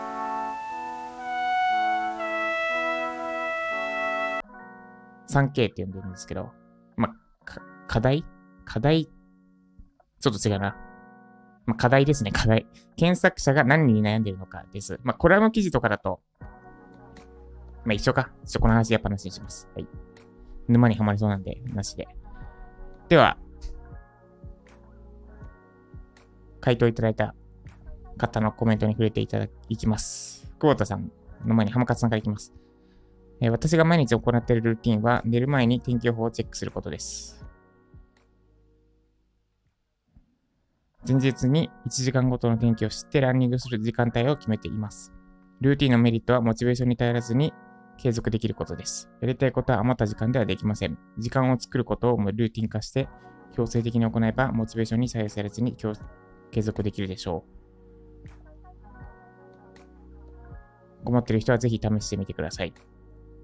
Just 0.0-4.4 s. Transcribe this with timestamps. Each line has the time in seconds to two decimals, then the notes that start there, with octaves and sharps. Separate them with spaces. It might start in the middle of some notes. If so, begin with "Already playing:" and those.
Already playing: A3 C#4 F#4
0.20 A5
0.69 B3 E4
1.20 F#5
1.70 A3 E4
2.20 E5
2.70 B3 E4
3.20 E5
3.70 A3 C#4 F#4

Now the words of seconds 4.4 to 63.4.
3K って呼んでるんですけど、まあ、課題？課題？ちょっと違うな。まあ、課題ですね、課題。検索者が何に悩んでいるのかです。まあ、コラム記事とかだと、まあ一緒か。ちょこの話やっぱなしにします。はい。沼にはまりそうなんで、なしで。では、回答いただいた方のコメントに触れていただきます。久保田さんの前に浜勝さんからいきます。えー、私が毎日行っているルーティンは寝る前に天気予報をチェックすることです。前日に1時間ごとの天気を知ってランニングする時間帯を決めています。ルーティンのメリットはモチベーションに頼らずに継続できることです。やりたいことは余った時間ではできません。時間を作ることをルーティン化して、強制的に行えば、モチベーションに左右されずに継続できるでしょう。困ってる人はぜひ試してみてください。